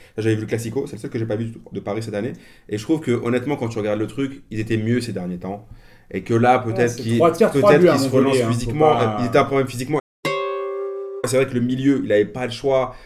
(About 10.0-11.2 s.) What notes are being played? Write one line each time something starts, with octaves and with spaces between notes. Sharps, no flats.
G4 C5 C#5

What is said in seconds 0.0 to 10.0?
J'avais vu le Classico, c'est le seul que j'ai pas vu de Paris cette année. Et je trouve que honnêtement, quand tu regardes le truc, ils étaient mieux ces derniers temps. Et que là, peut-être trois peut-être qu'ils se relancent hein, faut physiquement. pas- Ils étaient un problème physiquement.